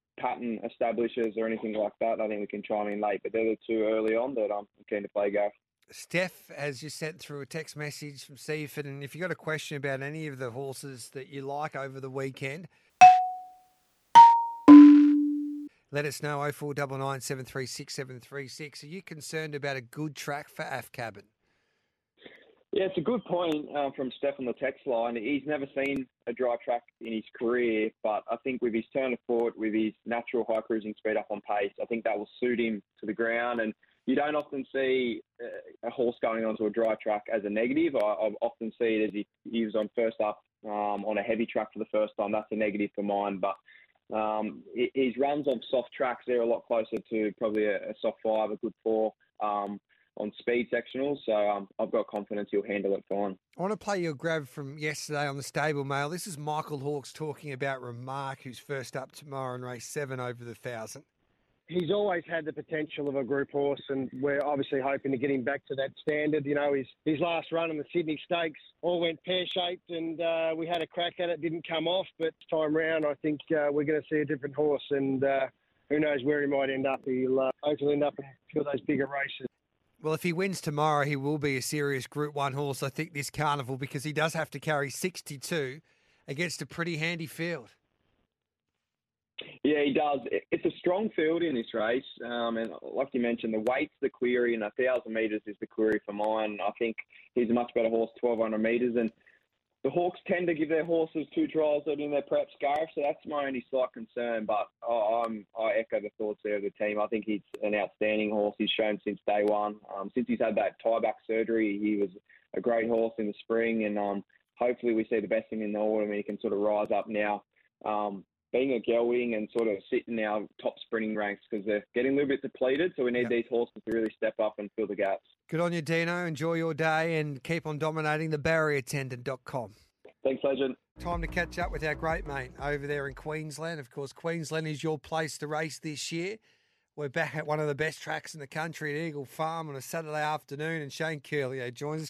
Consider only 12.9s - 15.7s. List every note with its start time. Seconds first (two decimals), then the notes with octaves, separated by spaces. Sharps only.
13.01 F#5
14.15 A#5
14.68 D4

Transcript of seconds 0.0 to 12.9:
pattern establishes or anything like that, I think we can chime in late. But they're the two early on that I'm keen to play, Gareth. Steph has just sent through a text message from Seaford, and if you've got a question about any of the horses that you like over the weekend,